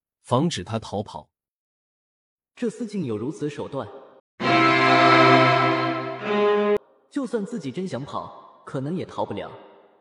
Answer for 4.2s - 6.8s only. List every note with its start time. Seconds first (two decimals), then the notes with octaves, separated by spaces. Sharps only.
4.42 C3 E4 F4 C6
6.21 G#3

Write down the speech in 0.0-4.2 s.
防止他逃跑。这厮竟有如此手段，